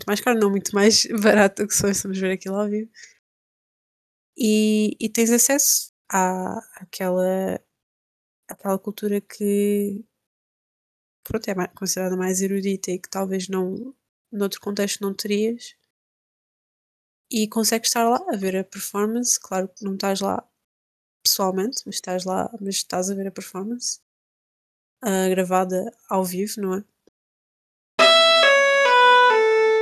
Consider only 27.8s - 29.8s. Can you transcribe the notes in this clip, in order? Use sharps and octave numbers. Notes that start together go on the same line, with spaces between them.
E5
C#5
B4
A4